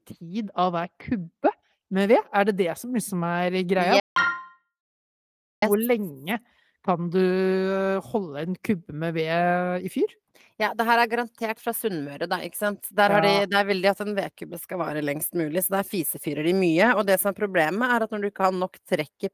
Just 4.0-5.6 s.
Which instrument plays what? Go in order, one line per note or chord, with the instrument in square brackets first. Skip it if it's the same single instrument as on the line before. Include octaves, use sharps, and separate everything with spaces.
[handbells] C6 F6 A#6